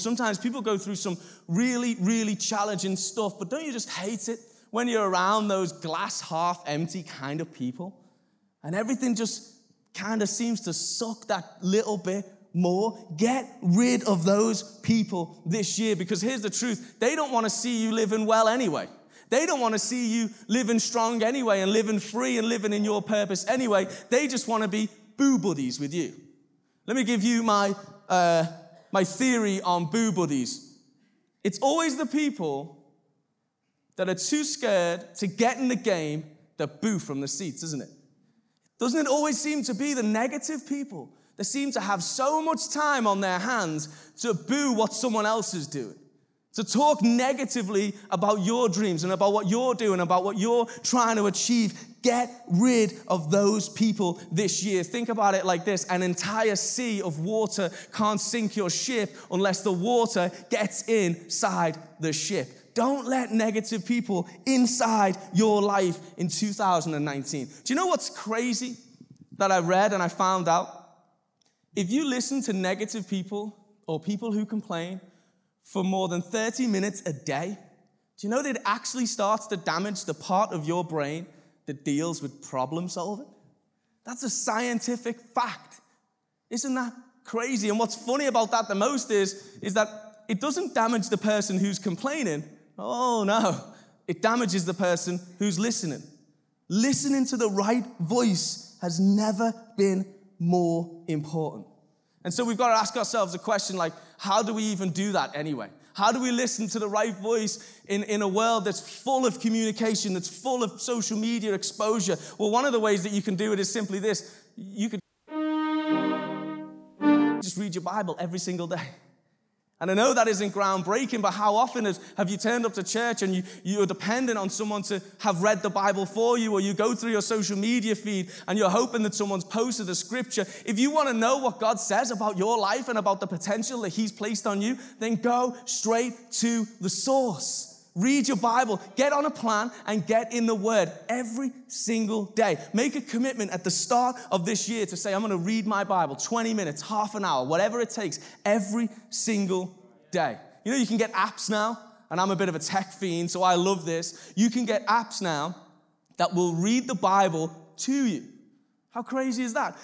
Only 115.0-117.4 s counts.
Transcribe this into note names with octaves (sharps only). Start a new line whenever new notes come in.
D#4
D#3 G3 C4
D3 G3 A#3 D4